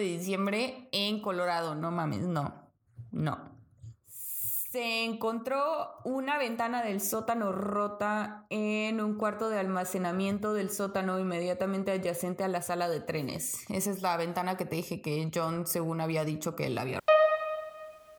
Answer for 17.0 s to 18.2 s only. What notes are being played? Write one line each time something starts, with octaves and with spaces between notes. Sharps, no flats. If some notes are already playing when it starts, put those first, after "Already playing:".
D#5